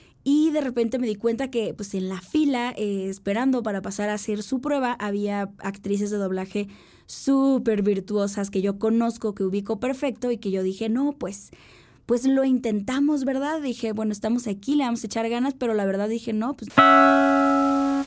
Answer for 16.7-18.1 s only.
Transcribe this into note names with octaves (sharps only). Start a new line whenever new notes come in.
C#4 E5 F#5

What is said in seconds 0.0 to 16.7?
y de repente me di cuenta que pues en la fila, eh, esperando para pasar a hacer su prueba, había actrices de doblaje súper virtuosas que yo conozco, que ubico perfecto y que yo dije, no, pues pues lo intentamos, ¿verdad? Dije, bueno, estamos aquí, le vamos a echar ganas, pero la verdad dije, no, pues